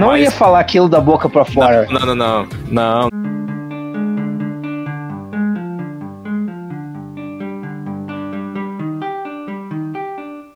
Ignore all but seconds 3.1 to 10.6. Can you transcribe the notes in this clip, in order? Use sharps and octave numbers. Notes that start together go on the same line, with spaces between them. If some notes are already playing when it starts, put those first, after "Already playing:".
Already playing: G#3
D3
D3
D4
G#3
D3
D3
D4
D3
G2
G#3
F3
D3
G2
G#3
F3
D3
G2
D4
G3
D3
G2
D4
G3
G3
D#3
G4
D4
G3
D#3
G4
D4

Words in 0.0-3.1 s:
não mais- ia falar aquilo da boca pra fora. Não, não, não. Não,